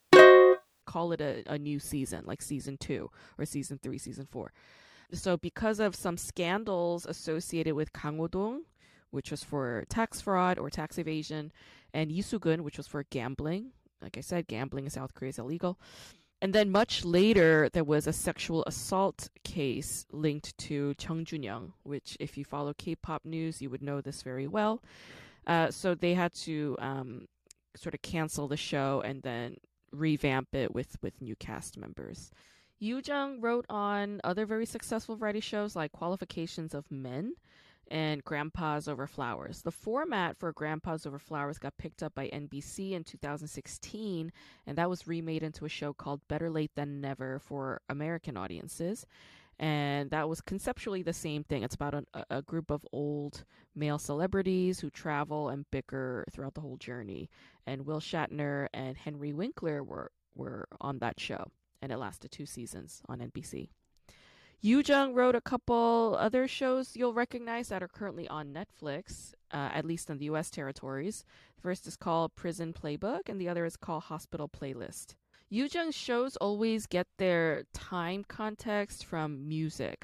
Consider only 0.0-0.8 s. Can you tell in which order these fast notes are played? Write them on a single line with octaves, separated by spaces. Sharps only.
F#4 C5 D#5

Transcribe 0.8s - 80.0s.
call it a, a new season, like season two or season three, season four. So, because of some scandals associated with Kang which was for tax fraud or tax evasion, and Soo-geun, which was for gambling. Like I said, gambling in South Korea is illegal. And then much later, there was a sexual assault case linked to Chung Jun-young, which, if you follow K-pop news, you would know this very well. Uh, so they had to um, sort of cancel the show and then revamp it with with new cast members. Yu Jung wrote on other very successful variety shows like Qualifications of Men and Grandpas Over Flowers. The format for Grandpas Over Flowers got picked up by NBC in 2016, and that was remade into a show called Better Late Than Never for American audiences and that was conceptually the same thing. It's about a, a, group of old male celebrities who travel and bicker throughout the whole journey. And Will Shatner and Henry Winkler were were on that show, and it lasted two seasons on NBC. Yu Jung wrote a couple other shows you'll recognize that are currently on Netflix, uh, at least in the U.S. territories. The first is called Prison Playbook, and the other is called Hospital Playlist. Yujung's shows always get their time context from music.